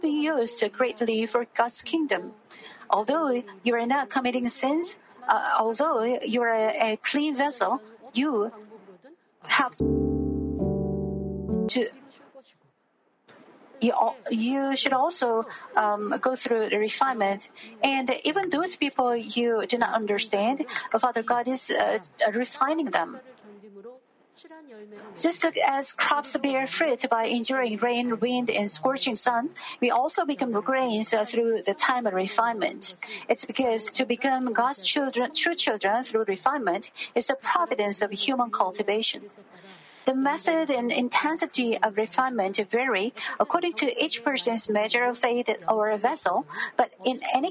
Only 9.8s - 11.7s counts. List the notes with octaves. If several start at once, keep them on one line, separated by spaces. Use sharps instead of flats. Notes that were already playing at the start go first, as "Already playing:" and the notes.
Already playing: D#2 D3 A3 C4 G4
D#2 D3 G3 D4 F#4
F#3 A3